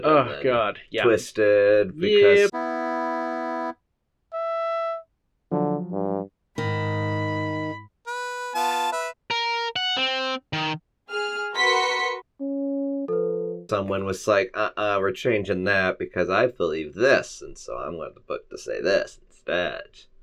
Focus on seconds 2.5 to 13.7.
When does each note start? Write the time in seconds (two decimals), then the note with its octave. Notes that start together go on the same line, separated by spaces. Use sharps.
2.53 B3 E4
4.34 E5
5.52 D3 F3 F#3
5.92 G2
6.58 G#2 D#3 B5
8.07 B4
8.55 B3 F4 A5
8.92 B4 E5
9.31 A#4
9.76 F#5
9.97 C4
10.53 D#3
11.11 G#4 F6
11.55 F#4 A#4 B4 C6 B6 C#7
12.41 C#4
13.08 F3 A4 B4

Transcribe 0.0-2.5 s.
Oh, then God. Yeah. Twisted because Yep.